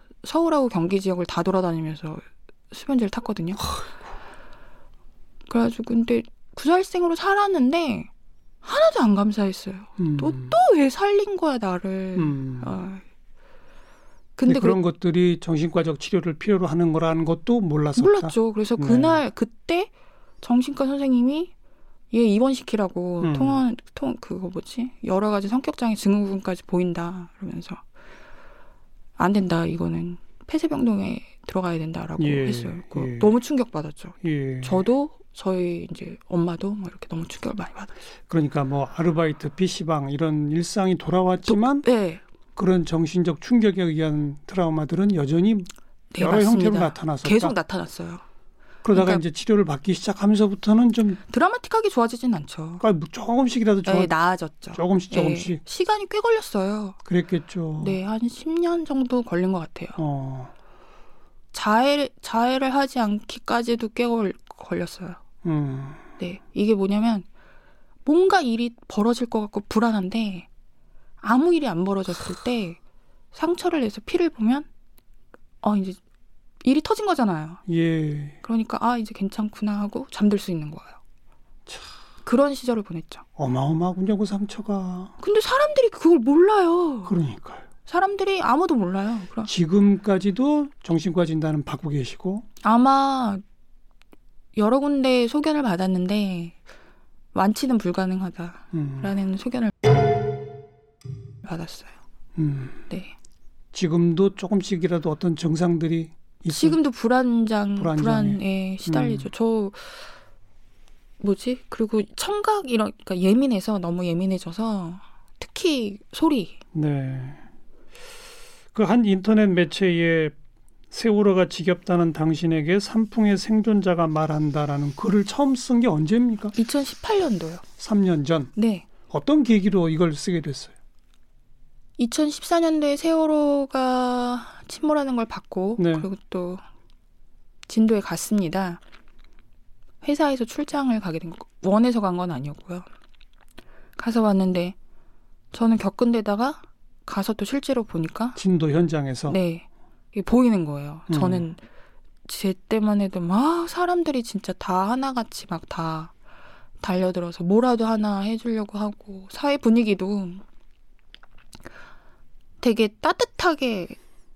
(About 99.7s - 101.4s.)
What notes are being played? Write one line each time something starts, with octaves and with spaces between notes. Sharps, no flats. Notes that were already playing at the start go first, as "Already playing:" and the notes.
C#2 A4 B4 F5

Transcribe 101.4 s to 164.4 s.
받았어요. 음. 네. 지금도 조금씩이라도 어떤 증상들이. 지금도 불안장. 불안에 시달리죠. 음. 저 뭐지? 그리고 청각 이런 그러니까 예민해서 너무 예민해져서 특히 소리. 네. 그한 인터넷 매체에 세월호가 지겹다는 당신에게 산풍의 생존자가 말한다라는 글을 처음 쓴게 언제입니까? 2018년도요. 3년 전. 네. 어떤 계기로 이걸 쓰게 됐어요? 2014년도에 세월호가 침몰하는 걸 봤고 네. 그리고 또 진도에 갔습니다. 회사에서 출장을 가게 된 거. 원해서 간건 아니었고요. 가서 왔는데 저는 겪은 데다가 가서 또 실제로 보니까 진도 현장에서. 네 보이는 거예요. 음. 저는 제 때만 해도 막 사람들이 진짜 다 하나같이 막다 달려들어서 뭐라도 하나 해주려고 하고 사회 분위기도 되게 따뜻하게